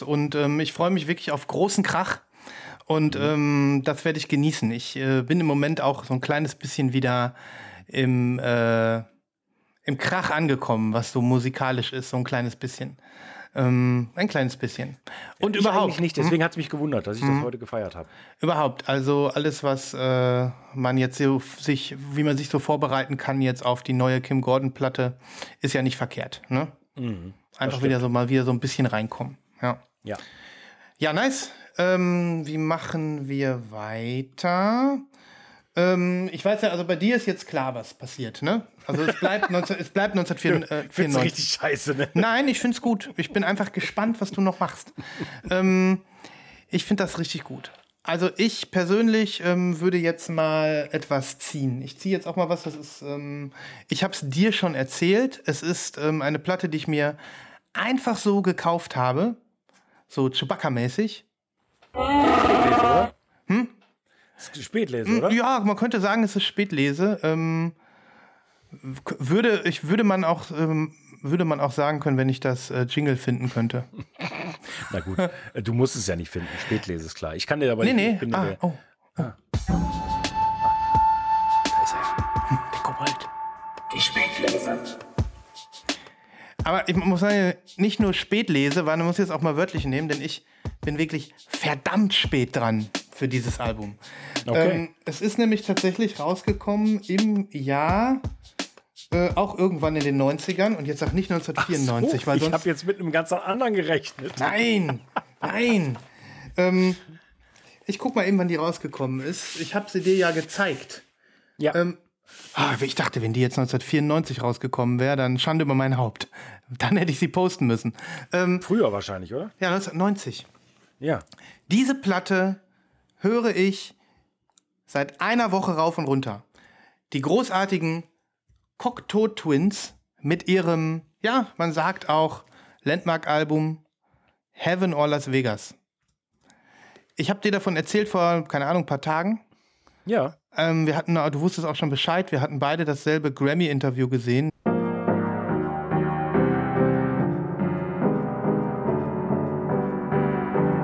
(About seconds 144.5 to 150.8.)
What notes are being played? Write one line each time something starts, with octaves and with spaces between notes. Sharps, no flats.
A#1 G#2 F3 A#3
A#1 G#2 F3 A#3
D#2 D#3 F#3
D#2 D#3 F#3
E2 C3 E3 G3 C4
E2 C3 E3 G3 C4
F#2 D3 F3
F#2 D3 F3
C2 C3 D#3 G#3 B3
C2 C3 D#3 G#3 B3
F#1 F#2 D3 F#3 A3
F#1 F#2 D3 F#3 A3
D2 D3 G3 B3
D2 D3 G3 B3
G1 F2 D3 G3 B3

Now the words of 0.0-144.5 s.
Und ähm, ich freue mich wirklich auf großen Krach. Und ähm, das werde ich genießen. Ich äh, bin im Moment auch so ein kleines bisschen wieder im, äh, im Krach angekommen, was so musikalisch ist, so ein kleines bisschen. Ähm, ein kleines bisschen. Und Ich überhaupt. nicht, deswegen hat es mich gewundert, dass ich das heute gefeiert habe. Überhaupt, also alles, was äh, man jetzt so sich, wie man sich so vorbereiten kann jetzt auf die neue Kim Gordon Platte, ist ja nicht verkehrt. Ne? Einfach wieder so mal wieder so ein bisschen reinkommen. Ja, Ja. ja nice. Ähm, wie machen wir weiter? Ähm, ich weiß ja, also bei dir ist jetzt klar, was passiert, ne? Also es bleibt, 19, es bleibt Find's 1994. richtig scheiße, ne? Nein, ich find's gut. Ich bin einfach gespannt, was du noch machst. ähm, ich finde das richtig gut. Also ich persönlich ähm, würde jetzt mal etwas ziehen. Ich ziehe jetzt auch mal was, das ist, ähm, ich habe es dir schon erzählt. Es ist ähm, eine Platte, die ich mir einfach so gekauft habe. So Chewbacca-mäßig. Oder? Hm? Spätlese, oder? Ja, man könnte sagen, es ist Spätlese. Ähm, würde, ich, würde, man auch, ähm, würde man auch sagen können, wenn ich das äh, Jingle finden könnte. Na gut, äh, du musst es ja nicht finden. Spätlese ist klar. Ich kann dir aber Nee, nicht. nee. ich bin Ah, dir- oh. oh. Der Kobold. Die Spätlese. Aber ich muss sagen, nicht nur Spätlese, weil man muss jetzt auch mal wörtlich nehmen, denn ich bin wirklich verdammt spät dran für dieses Album. Okay. Ähm, es ist nämlich tatsächlich rausgekommen im Jahr, äh, auch irgendwann in den 90ern und jetzt auch nicht 1994, So, weil ich sonst habe jetzt mit einem ganz anderen gerechnet. Nein, nein. ähm, ich guck mal eben, wann die rausgekommen ist. Ich habe sie dir ja gezeigt. Ja. Ähm, ich dachte, wenn die jetzt 1994 rausgekommen wäre, dann Schande über mein Haupt. Dann hätte ich sie posten müssen. Ähm, Früher wahrscheinlich, oder? ja, 1990. Ja. Diese Platte höre ich seit einer Woche rauf und runter. Die großartigen Cocteau Twins mit ihrem, ja, man sagt auch Landmark-Album Heaven or Las Vegas. Ich habe dir davon erzählt vor, keine Ahnung, ein paar Tagen. Ja, Ähm, wir hatten, du wusstest auch schon Bescheid, wir hatten beide dasselbe Grammy-Interview gesehen